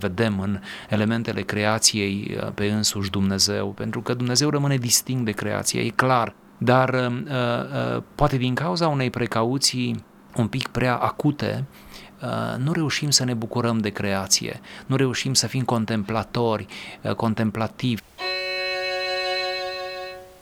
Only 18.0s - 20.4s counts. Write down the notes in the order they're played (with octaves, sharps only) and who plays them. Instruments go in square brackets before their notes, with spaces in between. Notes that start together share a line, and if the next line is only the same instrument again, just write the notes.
[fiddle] F#4 C#5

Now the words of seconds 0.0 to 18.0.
vedem în elementele creației uh, pe însuși Dumnezeu, pentru că Dumnezeu rămâne distinct de creație, e clar, dar uh, poate din cauza unei precauții un pic prea acute, Uh, nu reușim să ne bucurăm de creație, nu reușim să fim contemplatori, uh, contemplativi